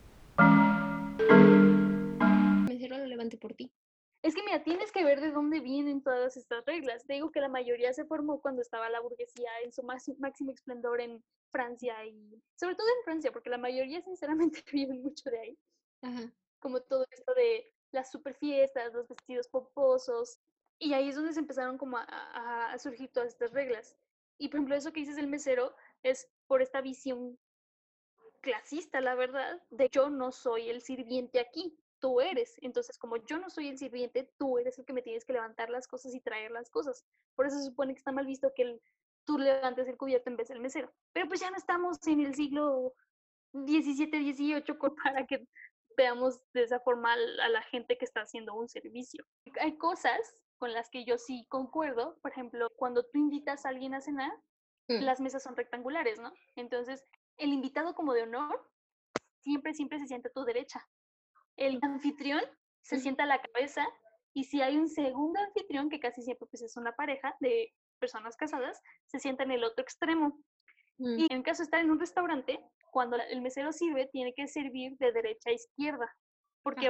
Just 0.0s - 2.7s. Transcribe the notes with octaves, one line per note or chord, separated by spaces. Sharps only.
E3 G#3 C#4
A4
D#3 G3 B3 D4 G#4 A#4
G3 A#3 D4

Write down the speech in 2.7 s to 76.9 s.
mesero lo levante por ti. Es que mira, tienes que ver de dónde vienen todas estas reglas. Te digo que la mayoría se formó cuando estaba la burguesía en su máximo esplendor en Francia y sobre todo en Francia, porque la mayoría sinceramente viven mucho de ahí. Ajá. Como todo esto de las super fiestas, los vestidos poposos. Y ahí es donde se empezaron como a, surgir todas estas reglas. Y por ejemplo, eso que dices del mesero es por esta visión clasista, la verdad, de yo no soy el sirviente aquí tú eres. Entonces, como yo no soy el sirviente, tú eres el que me tienes que levantar las cosas y traer las cosas. Por eso se supone que está mal visto que el, tú levantes el cubierto en vez del mesero. Pero pues ya no estamos en el siglo XVII, XVIII para que veamos de esa forma a la gente que está haciendo un servicio. Hay cosas con las que yo sí concuerdo. Por ejemplo, cuando tú invitas a alguien a cenar, mm. las mesas son rectangulares, ¿no? Entonces, el invitado como de honor siempre, siempre se siente a tu derecha el anfitrión se sienta a la cabeza y si hay un segundo anfitrión, que casi siempre pues, es una pareja de personas casadas, se sienta en el otro extremo. Mm. Y en caso de estar en un restaurante, cuando el mesero sirve, tiene que servir de derecha a izquierda, porque